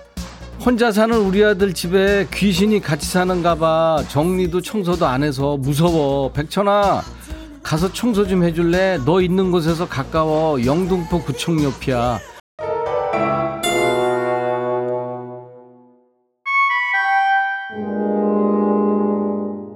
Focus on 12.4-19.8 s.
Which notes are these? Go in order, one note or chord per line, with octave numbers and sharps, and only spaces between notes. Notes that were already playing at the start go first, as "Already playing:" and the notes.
A4 A#4 D#5
A4 B4 D5 F#5 G5
C#2 E4 E5 G5 C#6 D7
B2 F4 F#4 G#4 F5
C#6
B5
G5
G2 A#2 G#3